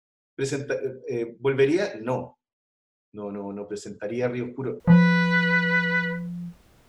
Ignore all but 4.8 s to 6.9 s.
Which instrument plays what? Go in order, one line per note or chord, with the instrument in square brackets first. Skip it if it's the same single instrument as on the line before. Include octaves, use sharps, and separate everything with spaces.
[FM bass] F3 [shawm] B4